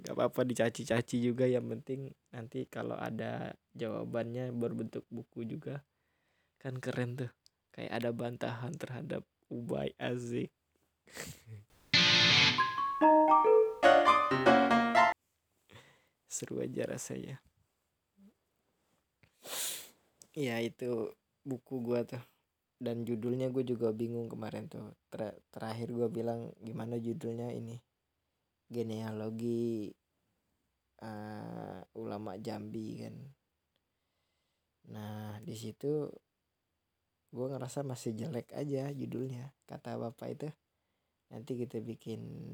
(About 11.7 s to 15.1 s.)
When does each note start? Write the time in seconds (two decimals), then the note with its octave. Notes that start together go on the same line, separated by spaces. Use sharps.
11.94 F3 D4
12.29 B2 D3
12.58 C6 G#6
12.78 C#6
13.01 D#4 D#5 A#5
13.28 G5 A#5 D6
13.44 A4 B4
13.83 D4 F4 C#5 D#5 F#5
14.05 D5 C6 D6 D#6
14.31 C3
14.46 A#3 C#4 E4 F#4 C5
14.71 A#3
14.95 E5 F5 A5 A#5 C6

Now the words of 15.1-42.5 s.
seru aja rasanya. Ya itu buku gue tuh. Dan judulnya gue juga bingung kemarin tuh. Ter terakhir gue bilang gimana judulnya ini. Genealogi uh, ulama Jambi kan. Nah di situ gue ngerasa masih jelek aja judulnya kata bapak itu. Nanti kita bikin